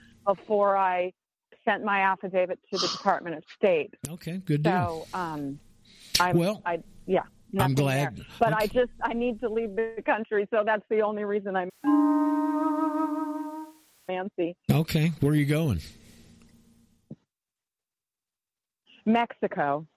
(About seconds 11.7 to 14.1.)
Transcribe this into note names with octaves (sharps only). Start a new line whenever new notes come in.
D4 D#4 C6